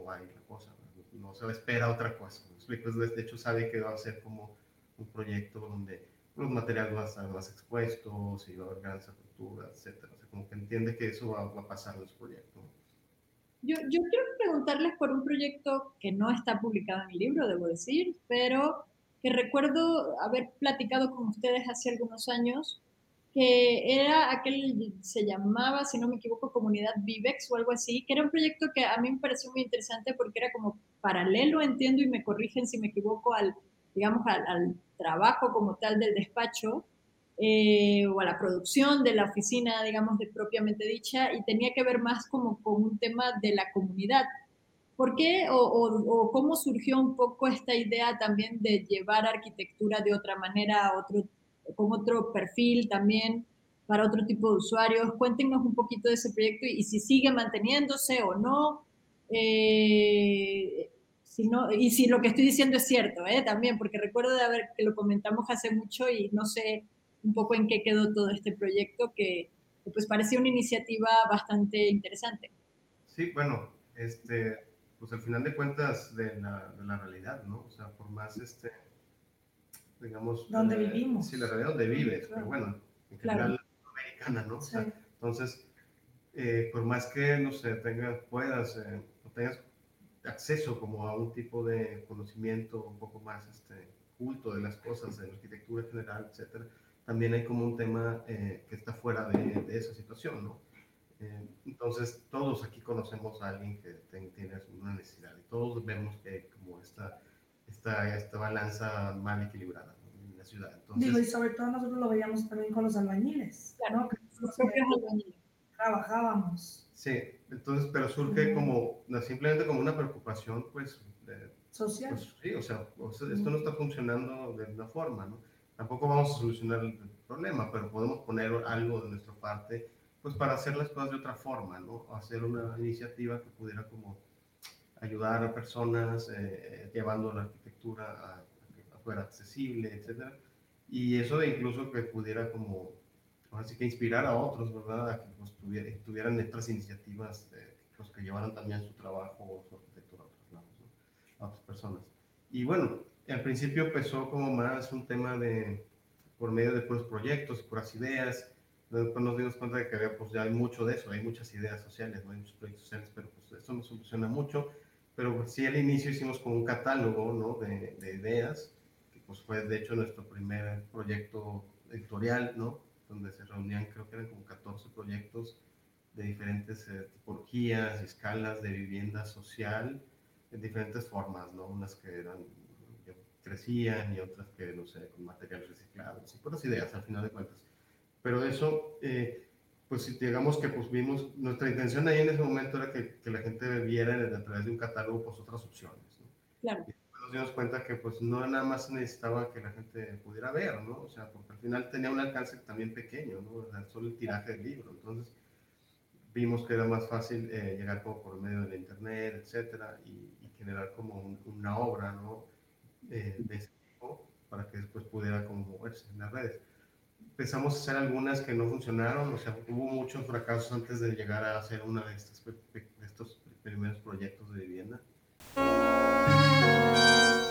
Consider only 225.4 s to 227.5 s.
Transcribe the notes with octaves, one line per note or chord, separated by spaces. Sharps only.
A#1 C#4
G#2 D3 C#5
D2 A#3 B3 F#4
G5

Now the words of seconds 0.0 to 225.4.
va a ir la cosa, no, se espera otra cosa, pues de hecho sabe que va a ser como un proyecto donde los materiales van a estar más expuestos y va a haber grandes aperturas, etcétera, o sea, como que entiende que eso va, a pasar en su proyecto. Yo, yo quiero preguntarles por un proyecto que no está publicado en el libro, debo decir, pero que recuerdo haber platicado con ustedes hace algunos años, que era aquel, se llamaba, si no me equivoco, Comunidad Vivex o algo así, que era un proyecto que a mí me pareció muy interesante porque era como paralelo, entiendo, y me corrigen si me equivoco, al, digamos, al, trabajo como tal del despacho, eh, o a la producción de la oficina, digamos, de propiamente dicha, y tenía que ver más como con un tema de la comunidad. ¿Por qué o, cómo surgió un poco esta idea también de llevar arquitectura de otra manera, otro, con otro perfil también para otro tipo de usuarios? Cuéntenos un poquito de ese proyecto y, si sigue manteniéndose o no. Eh, si no, y si lo que estoy diciendo es cierto, ¿eh? también, porque recuerdo de haber que lo comentamos hace mucho y no sé un poco en qué quedó todo este proyecto que, que pues parecía una iniciativa bastante interesante. Sí, bueno, este, pues al final de cuentas de la, de la realidad, ¿no? O sea, por más, este, digamos... Donde eh, vivimos. Sí, la realidad donde vives, pero bueno, en general americana, ¿no? O sea, entonces, eh, por más que, no sé, tengas, puedas, eh, o tengas acceso como a un tipo de conocimiento un poco más este, culto de las cosas, de la arquitectura general, etcétera, también hay como un tema que está fuera de, de esa situación, ¿no? Eh, entonces, todos aquí conocemos a alguien que tiene una necesidad y todos vemos que como esta, esta, esta balanza mal equilibrada en la ciudad. Entonces, Digo, y sobre todo nosotros lo veíamos también con los albañiles, claro, ¿no? Que trabajábamos. Sí, entonces, pero surge como, simplemente como una preocupación, pues, social. Pues, sí, o sea, esto no está funcionando de una forma, ¿no? Tampoco vamos a solucionar el problema, pero podemos poner algo de nuestra parte, pues, para hacer las cosas de otra forma, ¿no? Hacer una iniciativa que pudiera como ayudar a personas, eh, llevando la arquitectura a, a, fuera accesible, etcétera. Y eso de incluso que pudiera como así que inspirar a otros, ¿verdad? A que pues, tuvieran otras iniciativas, eh, los que llevaran también su trabajo o su arquitectura a otros lados, ¿no? a otras personas. Y bueno, al principio empezó como más un tema de, por medio de puros proyectos puras ideas, después nos dimos cuenta de que pues, ya hay mucho de eso, hay muchas ideas sociales, ¿no? hay muchos proyectos sociales, pero pues eso no soluciona mucho, pero sí al inicio hicimos como un catálogo ¿no? de, de ideas, que pues fue de hecho nuestro primer proyecto editorial, ¿no? donde se reunían, creo que eran como 14 proyectos de diferentes eh, tipologías y escalas de vivienda social en diferentes formas, ¿no? Unas que eran que crecían y otras que, no sé, con materiales reciclados y puras ideas al final de cuentas. Pero eso, eh, pues digamos que pues vimos, nuestra intención ahí en ese momento era que, que la gente viera a través de un catálogo pues otras opciones, ¿no? Claro nos dimos cuenta que pues no nada más necesitaba que la gente pudiera ver, ¿no? O sea, porque al final tenía un alcance también pequeño, ¿no? O sea, solo el tiraje del libro. Entonces vimos que era más fácil eh, llegar como por medio de internet, etcétera, y, generar como una obra, ¿no? Eh, de ese tipo para que después pudiera como moverse en las redes. Empezamos a hacer algunas que no funcionaron, o sea, hubo muchos fracasos antes de llegar a hacer una de, estas, de estos primeros proyectos de vivienda